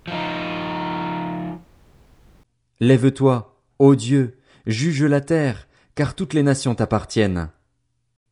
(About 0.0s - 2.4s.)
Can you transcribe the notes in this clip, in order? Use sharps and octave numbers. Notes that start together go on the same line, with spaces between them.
F3 D#4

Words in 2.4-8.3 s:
Lève-toi, ô Dieu, juge la terre, car toutes les nations t'appartiennent.